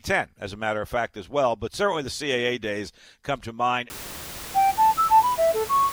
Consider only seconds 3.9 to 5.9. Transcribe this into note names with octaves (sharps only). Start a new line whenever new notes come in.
G5
A5
E6
A5
B5
E5
A4
C#6